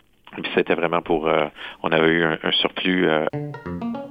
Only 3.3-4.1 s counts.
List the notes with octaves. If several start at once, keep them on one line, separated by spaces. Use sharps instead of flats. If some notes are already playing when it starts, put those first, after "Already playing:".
D3
A#4
F2
A#3
C#4